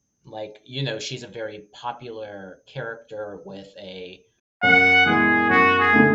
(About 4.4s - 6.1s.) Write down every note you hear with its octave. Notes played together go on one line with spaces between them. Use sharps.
F#2 F#5
E3 G#3 B3 G#4
F#2 F#4
G#4
D3 A3